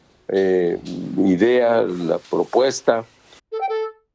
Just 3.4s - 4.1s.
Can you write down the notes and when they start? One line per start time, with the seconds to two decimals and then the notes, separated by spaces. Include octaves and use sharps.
3.52 A4
3.61 G5
3.69 A4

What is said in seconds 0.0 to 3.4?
eh, idea, la propuesta